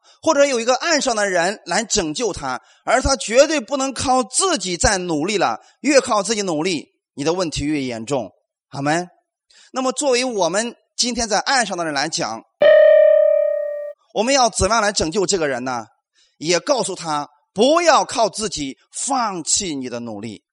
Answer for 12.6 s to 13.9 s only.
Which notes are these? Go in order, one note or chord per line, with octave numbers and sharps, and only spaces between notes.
D5 D#5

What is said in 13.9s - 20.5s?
我们要怎么样来拯救这个人呢？也告诉他不要靠自己，放弃你的努力。